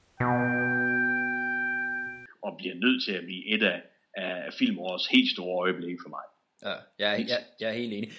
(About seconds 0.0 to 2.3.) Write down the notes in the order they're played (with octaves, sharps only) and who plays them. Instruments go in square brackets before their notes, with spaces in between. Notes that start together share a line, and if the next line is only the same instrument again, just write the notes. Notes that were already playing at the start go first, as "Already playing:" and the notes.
[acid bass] B2 [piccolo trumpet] G5